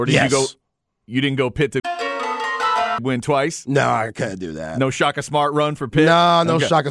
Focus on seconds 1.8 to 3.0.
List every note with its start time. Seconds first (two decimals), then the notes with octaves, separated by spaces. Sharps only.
1.85 F4
1.99 C#4 A#4 C5
2.19 B3 A4
2.40 A#4 C6
2.60 B4 A5 B5 E6
2.76 A3 A#3 F5